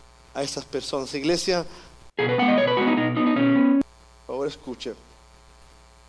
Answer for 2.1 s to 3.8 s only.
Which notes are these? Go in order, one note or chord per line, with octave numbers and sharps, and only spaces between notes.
B2 G#4
B4
G#3 B3 F#5
D#5
B2 C#5
B4
G#3 B3 F#4
D#4
B2 D#4
B3 D#4
D#4
B2 C#4
B3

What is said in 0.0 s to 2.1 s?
a esas personas. Iglesia,